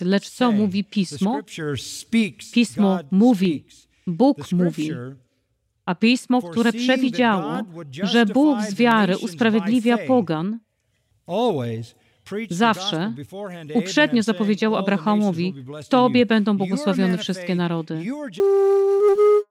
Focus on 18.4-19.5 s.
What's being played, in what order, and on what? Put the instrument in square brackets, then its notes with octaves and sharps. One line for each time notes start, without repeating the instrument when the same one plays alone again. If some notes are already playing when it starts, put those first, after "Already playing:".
Already playing: [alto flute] G4
G#4
G4
G#4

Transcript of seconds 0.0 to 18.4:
Lecz co mówi Pismo? Pismo mówi, Bóg mówi. A Pismo, które przewidziało, że Bóg z wiary usprawiedliwia pogan, zawsze uprzednio zapowiedział Abrahamowi: Tobie będą błogosławione wszystkie narody.